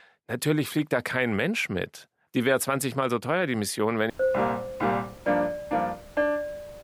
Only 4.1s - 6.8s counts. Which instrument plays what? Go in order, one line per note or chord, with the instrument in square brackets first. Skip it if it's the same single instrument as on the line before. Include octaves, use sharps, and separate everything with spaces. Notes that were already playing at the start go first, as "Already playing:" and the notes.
[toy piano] C5
[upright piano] C2 A#2 G3 A#3
C2 A#2 G3 A#3
[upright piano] G2 F3 A#3 D4 [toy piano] D5
[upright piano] G2 F3 A#3 D4
[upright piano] D4 [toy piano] D5